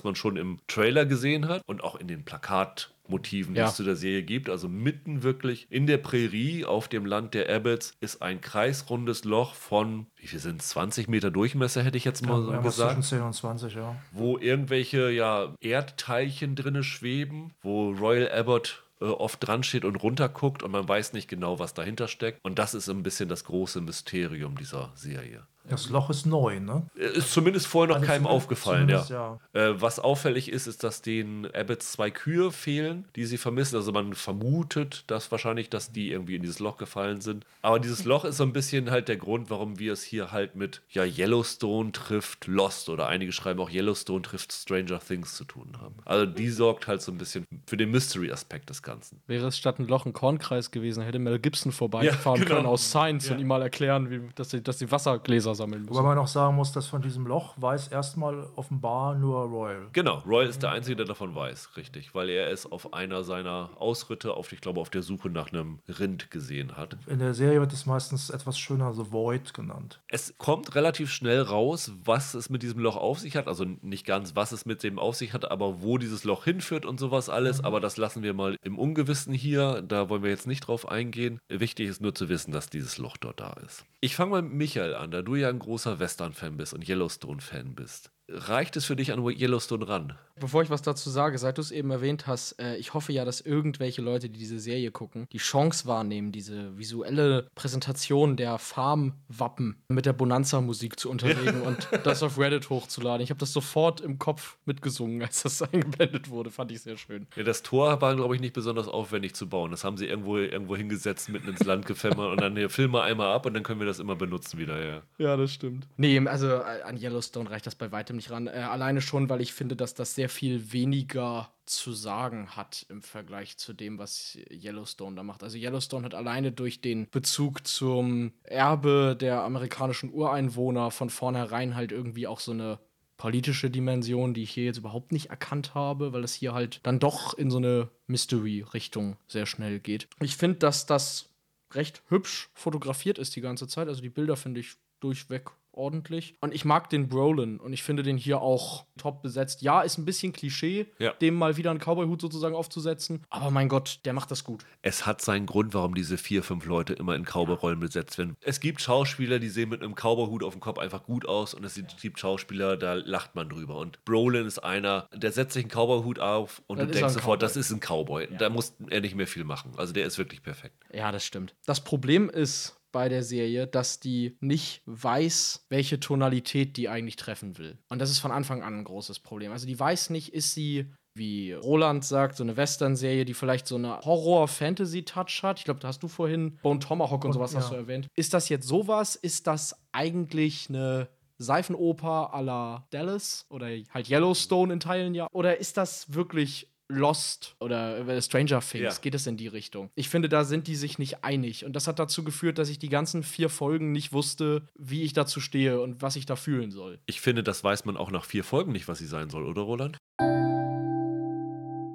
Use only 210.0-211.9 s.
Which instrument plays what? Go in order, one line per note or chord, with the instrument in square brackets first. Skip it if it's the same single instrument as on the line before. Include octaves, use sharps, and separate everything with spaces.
[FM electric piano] C3 D4 E4 G5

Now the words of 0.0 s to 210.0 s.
man schon im Trailer gesehen hat und auch in den Plakatmotiven, die Ja. es zu der Serie gibt. Also mitten wirklich in der Prärie auf dem Land der Abbots ist ein kreisrundes Loch von, wie viel sind es, 20 Meter Durchmesser, hätte ich jetzt mal so Irgendwas zwischen gesagt 10 und 20, ja. wo irgendwelche ja, Erdteilchen drinne schweben, wo Royal Abbott äh, oft dran steht und runterguckt und man weiß nicht genau, was dahinter steckt. Und das ist ein bisschen das große Mysterium dieser Serie. Das Loch ist neu, ne? Äh, Ist zumindest vorher noch Also keinem aufgefallen, ja. zumindest, Äh, was auffällig ist, ist, dass den Abbots zwei Kühe fehlen, die sie vermissen. Also man vermutet, dass wahrscheinlich, dass die irgendwie in dieses Loch gefallen sind. Aber dieses Loch ist so ein bisschen halt der Grund, warum wir es hier halt mit ja, Yellowstone trifft Lost oder einige schreiben auch Yellowstone trifft Stranger Things zu tun haben. Also die sorgt halt so ein bisschen für den Mystery-Aspekt des Ganzen. Wäre es statt ein Loch ein Kornkreis gewesen, hätte Mel Gibson vorbeifahren Ja, genau. können aus Science und Ja. ihm mal erklären, wie, dass, sie, dass sie Wassergläser sammeln Wobei müssen. man auch sagen muss, dass von diesem Loch weiß erstmal offenbar nur Royal. Genau, Royal ist der Einzige, der davon weiß, richtig, weil er es auf einer seiner Ausritte, auf, ich glaube, auf der Suche nach einem Rind gesehen hat. In der Serie wird es meistens etwas schöner The Void genannt. Es kommt relativ schnell raus, was es mit diesem Loch auf sich hat. Also nicht ganz, was es mit dem auf sich hat, aber wo dieses Loch hinführt und sowas alles. Aber das lassen wir mal im Ungewissen hier. Da wollen wir jetzt nicht drauf eingehen. Wichtig ist nur zu wissen, dass dieses Loch dort da ist. Ich fange mal mit Michael an, da du ja ein großer Western-Fan bist und Yellowstone-Fan bist. Reicht es für dich an Yellowstone ran? Bevor ich was dazu sage, seit du es eben erwähnt hast, äh, ich hoffe ja, dass irgendwelche Leute, die diese Serie gucken, die Chance wahrnehmen, diese visuelle Präsentation der Farmwappen mit der Bonanza-Musik zu unterlegen und das auf Reddit hochzuladen. Ich habe das sofort im Kopf mitgesungen, als das eingeblendet wurde. Fand ich sehr schön. Ja, das Tor war, glaube ich, nicht besonders aufwendig zu bauen. Das haben sie irgendwo, irgendwo hingesetzt, mitten ins Land gefämmert und dann hier filme einmal ab und dann können wir das immer benutzen wieder, ja. Ja, das stimmt. Nee, also äh, an Yellowstone reicht das bei weitem nicht ran. Äh, alleine schon, weil ich finde, dass das sehr viel weniger zu sagen hat im Vergleich zu dem, was Yellowstone da macht. Also Yellowstone hat alleine durch den Bezug zum Erbe der amerikanischen Ureinwohner von vornherein halt irgendwie auch so eine politische Dimension, die ich hier jetzt überhaupt nicht erkannt habe, weil es hier halt dann doch in so eine Mystery-Richtung sehr schnell geht. Ich finde, dass das recht hübsch fotografiert ist die ganze Zeit. Also die Bilder finde ich durchweg ordentlich. Und ich mag den Brolin und ich finde den hier auch top besetzt. Ja, ist ein bisschen Klischee, ja. dem mal wieder einen Cowboy-Hut sozusagen aufzusetzen. Aber mein Gott, der macht das gut. Es hat seinen Grund, warum diese vier, fünf Leute immer in Cowboy-Rollen besetzt werden. Es gibt Schauspieler, die sehen mit einem Cowboy-Hut auf dem Kopf einfach gut aus und es gibt Schauspieler, da lacht man drüber. Und Brolin ist einer, der setzt sich einen Cowboy-Hut auf und Dann du denkst sofort, das ist ein Cowboy. Ja. Da muss er nicht mehr viel machen. Also der ist wirklich perfekt. Ja, das stimmt. Das Problem ist, bei der Serie, dass die nicht weiß, welche Tonalität die eigentlich treffen will. Und das ist von Anfang an ein großes Problem. Also die weiß nicht, ist sie wie Roland sagt, so eine Western-Serie, die vielleicht so eine Horror-Fantasy-Touch hat. Ich glaube, da hast du vorhin Bone Tomahawk und sowas ja. hast du erwähnt. Ist das jetzt sowas? Ist das eigentlich eine Seifenoper à la Dallas oder halt Yellowstone in Teilen ja? Oder ist das wirklich Lost oder äh, Stranger Things ja. geht es in die Richtung. Ich finde, da sind die sich nicht einig. Und das hat dazu geführt, dass ich die ganzen vier Folgen nicht wusste, wie ich dazu stehe und was ich da fühlen soll. Ich finde, das weiß man auch nach vier Folgen nicht, was sie sein soll, oder Roland?